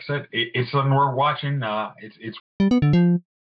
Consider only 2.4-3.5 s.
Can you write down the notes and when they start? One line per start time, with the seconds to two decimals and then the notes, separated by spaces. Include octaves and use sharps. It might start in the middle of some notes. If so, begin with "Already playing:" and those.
2.60 G3
2.71 B3
2.82 D3
2.93 F3